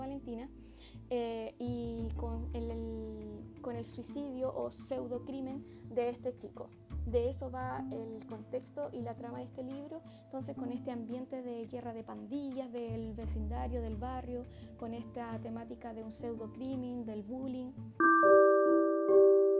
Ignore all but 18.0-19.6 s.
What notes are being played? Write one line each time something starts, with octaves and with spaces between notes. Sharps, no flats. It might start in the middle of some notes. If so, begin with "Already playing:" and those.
Already playing: E4 D6 G6
G4 D5
E4
G4 D5